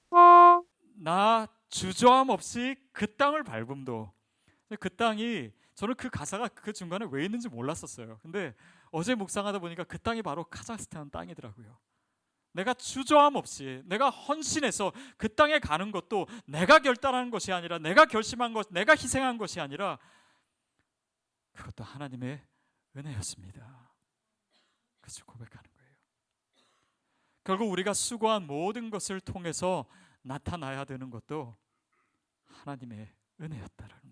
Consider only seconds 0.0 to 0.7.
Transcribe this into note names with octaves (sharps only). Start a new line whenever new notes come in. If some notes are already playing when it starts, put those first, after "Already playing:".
F4